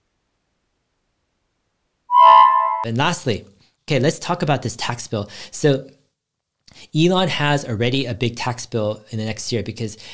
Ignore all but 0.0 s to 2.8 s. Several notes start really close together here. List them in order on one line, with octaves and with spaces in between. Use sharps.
B5 C6 E5 A5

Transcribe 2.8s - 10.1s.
And lastly, okay, let's talk about this tax bill. So Elon has already a big tax bill in the next year because